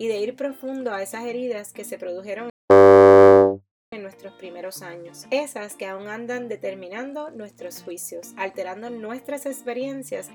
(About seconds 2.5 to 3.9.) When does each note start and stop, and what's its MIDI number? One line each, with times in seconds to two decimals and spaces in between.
2.70 3.49 43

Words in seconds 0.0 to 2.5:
y de ir profundo a esas heridas que se produjeron